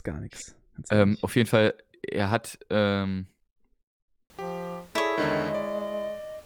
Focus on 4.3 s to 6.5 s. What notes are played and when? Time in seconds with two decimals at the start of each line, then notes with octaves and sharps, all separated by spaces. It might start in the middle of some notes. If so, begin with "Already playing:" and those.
4.39 F3 G4
4.95 E4 G#4 A4 C#5 D5
5.18 E2 D3 D#3 G#3 D#5
5.54 D5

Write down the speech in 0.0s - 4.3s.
gar nichts. Ähm, auf jeden Fall, er hat ähm,